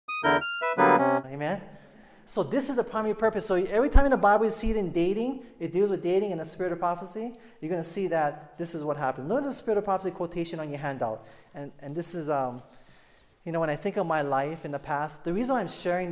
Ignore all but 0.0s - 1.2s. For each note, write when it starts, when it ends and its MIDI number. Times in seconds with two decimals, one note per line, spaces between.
0.09 0.21 87
0.24 0.37 40
0.24 0.37 50
0.24 0.37 64
0.24 0.37 70
0.24 0.37 91
0.41 0.61 89
0.62 0.72 71
0.62 0.72 76
0.78 0.96 50
0.78 0.96 54
0.78 0.96 55
0.78 0.96 58
0.78 0.96 59
0.78 0.96 71
0.98 1.17 48
0.98 1.17 61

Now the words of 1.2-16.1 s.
Amen? So this is the primary purpose. So every time in the Bible you see it in dating, it deals with dating and the spirit of prophecy, you're going to see that this is what happens. Notice the spirit of prophecy quotation on your handout. And, and this is, um, you know, when I think of my life in the past, the reason I'm sharing